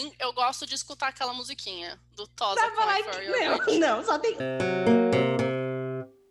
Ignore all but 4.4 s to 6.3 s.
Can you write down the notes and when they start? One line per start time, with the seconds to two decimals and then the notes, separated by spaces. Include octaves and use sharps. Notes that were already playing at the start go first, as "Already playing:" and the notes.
Already playing: C3
4.60 F#3
4.86 A#3
5.12 C3
5.39 C3